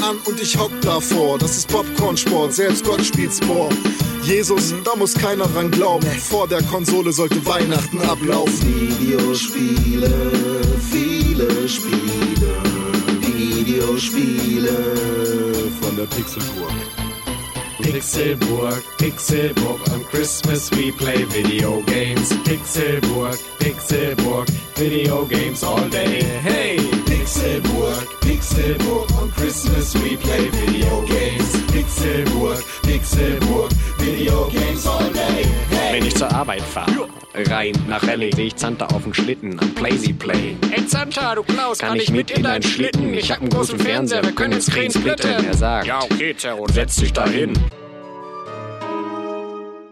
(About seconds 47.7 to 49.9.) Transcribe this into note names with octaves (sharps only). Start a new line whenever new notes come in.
D3 F#3
B5
D6
A2 D4 D#5
G#3 D#4 E4